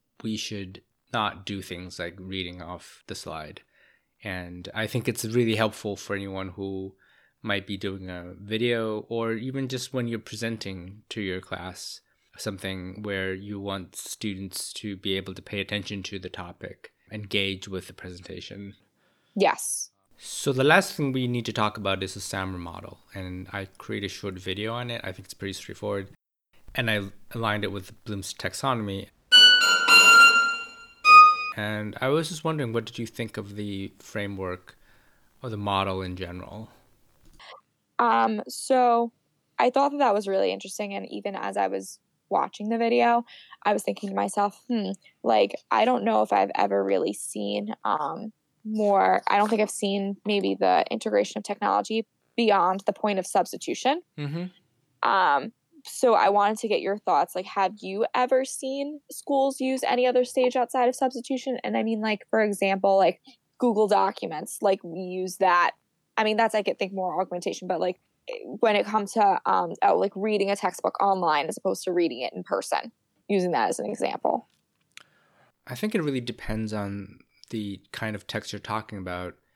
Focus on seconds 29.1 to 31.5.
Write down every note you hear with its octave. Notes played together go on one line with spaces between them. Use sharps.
F#6
F6
F6
D#6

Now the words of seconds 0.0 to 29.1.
we should not do things like reading off the slide and I think it's really helpful for anyone who might be doing a video or even just when you're presenting to your class something where you want students to be able to pay attention to the topic, engage with the presentation. Yes. So the last thing we need to talk about is the SAMR model, and I created a short video on it. I think it's pretty straightforward, and I aligned it with Bloom's taxonomy.